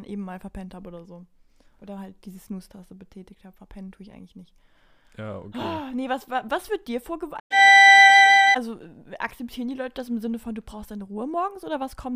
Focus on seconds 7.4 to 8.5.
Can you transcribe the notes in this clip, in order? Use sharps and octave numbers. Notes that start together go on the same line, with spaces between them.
G5 B6